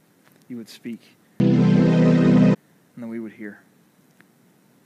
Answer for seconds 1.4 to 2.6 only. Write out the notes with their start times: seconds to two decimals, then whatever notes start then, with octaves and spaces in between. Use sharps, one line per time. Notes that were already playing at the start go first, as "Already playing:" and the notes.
Already playing: C3 E3 G3 B3
1.49 A4 C5
1.77 B4 D#5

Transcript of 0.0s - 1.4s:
you would speak,